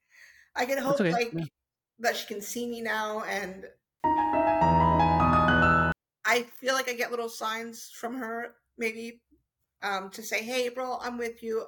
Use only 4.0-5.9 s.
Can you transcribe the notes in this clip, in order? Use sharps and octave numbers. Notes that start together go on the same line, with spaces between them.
D#4 A#5
G#5
D#4 E5
G#5
E2 A#5
B5
D#4
G#5
B2 D#6
D#6
E2 F#6
E6